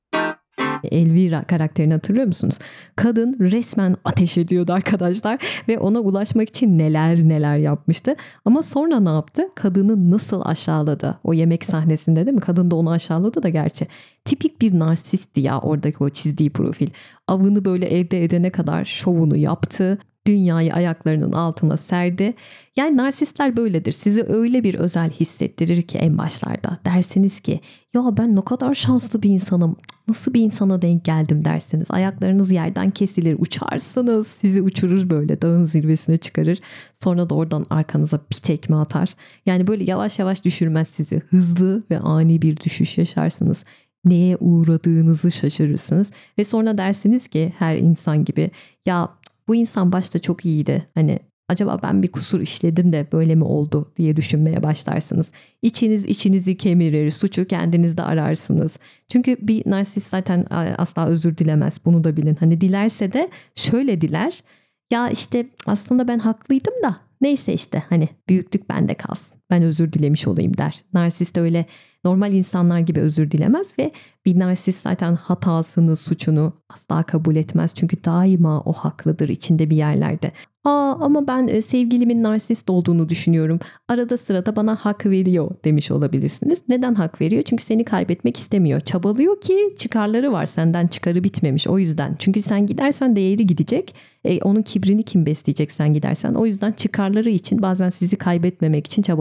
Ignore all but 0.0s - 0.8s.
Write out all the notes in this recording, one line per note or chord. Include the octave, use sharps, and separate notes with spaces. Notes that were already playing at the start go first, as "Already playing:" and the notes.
F3 A3 D#4 G4
D3 A3 C4 G4